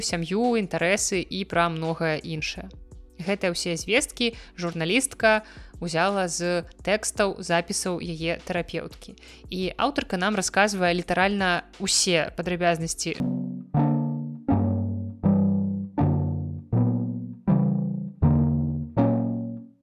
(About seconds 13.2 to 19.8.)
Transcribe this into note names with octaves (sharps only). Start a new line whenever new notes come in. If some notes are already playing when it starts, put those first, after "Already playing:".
Already playing: C#3 F#3 B3
D3 A#3 D4
G2 F#3 A#3 C#4
G2 E3 G3
F#2 D3 A#3 D4
A#2 F#3 B3
C#3 E3 G3
E2 D3 A#3
A#2 F#3 A#3 C#4